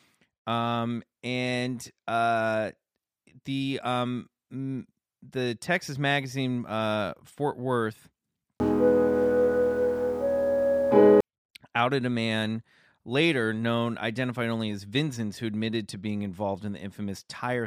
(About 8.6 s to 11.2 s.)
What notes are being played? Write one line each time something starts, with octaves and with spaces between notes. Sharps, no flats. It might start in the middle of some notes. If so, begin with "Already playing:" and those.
Already playing: E2 B2 G#3 D#4
B4
C#5
B2 G#3 D#4 G#4 B4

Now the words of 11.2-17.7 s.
outed a man later known identified only as Vincent who admitted to being involved in the infamous tire